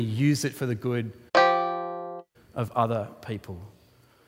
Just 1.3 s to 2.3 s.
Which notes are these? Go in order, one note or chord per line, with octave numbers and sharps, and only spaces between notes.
F3 G4